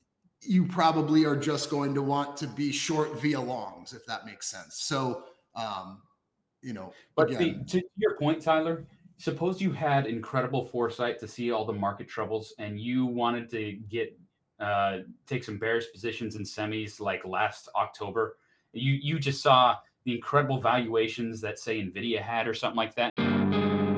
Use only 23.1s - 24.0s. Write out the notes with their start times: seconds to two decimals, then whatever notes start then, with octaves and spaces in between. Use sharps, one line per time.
23.18 G2 D3 G3 A#3
23.52 G#3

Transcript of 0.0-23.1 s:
you probably are just going to want to be short via longs, if that makes sense. So, um, you know, but again, the, to your point, Tyler, suppose you had incredible foresight to see all the market troubles and you wanted to get uh, take some bearish positions in semis like last October you you just saw the incredible valuations that say Nvidia had or something like that,